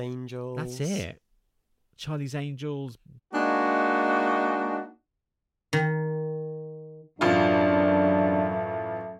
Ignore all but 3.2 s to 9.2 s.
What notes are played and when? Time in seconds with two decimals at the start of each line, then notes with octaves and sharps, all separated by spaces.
3.33 G#3 A#3 D4 D#4 F#4
5.73 D#3
7.21 A1 F#2 A3 D4 F4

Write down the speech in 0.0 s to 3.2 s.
Angels. that's it. Charlie's Angels,